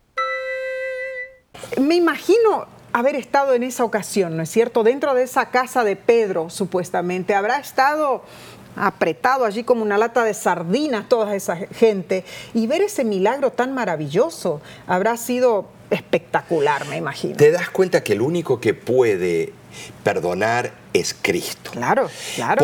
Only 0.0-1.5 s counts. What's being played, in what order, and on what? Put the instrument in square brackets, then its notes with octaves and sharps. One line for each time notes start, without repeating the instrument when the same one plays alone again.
[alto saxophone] C5 [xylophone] E6 [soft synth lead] B6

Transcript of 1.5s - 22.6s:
me imagino haber estado en esa ocasión, ¿no es cierto? Dentro de esa casa de Pedro, supuestamente, habrá estado apretado allí como una lata de sardinas toda esa gente y ver ese milagro tan maravilloso habrá sido espectacular, me imagino. Te das cuenta que el único que puede perdonar es Cristo. Claro, claro.